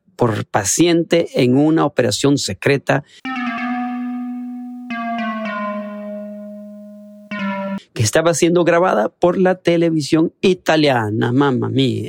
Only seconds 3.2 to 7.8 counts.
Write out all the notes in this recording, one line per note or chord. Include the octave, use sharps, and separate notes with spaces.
C4
B3
A#3
B3
A#3
A3
G#3
G#3
G3